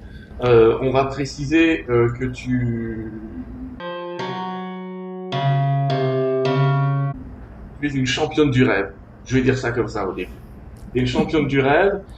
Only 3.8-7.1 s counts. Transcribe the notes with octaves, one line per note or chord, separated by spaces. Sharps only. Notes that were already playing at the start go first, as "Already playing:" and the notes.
Already playing: F3
F#3
C#3
C3
C#3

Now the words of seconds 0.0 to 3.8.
euh, on va préciser euh, que tu...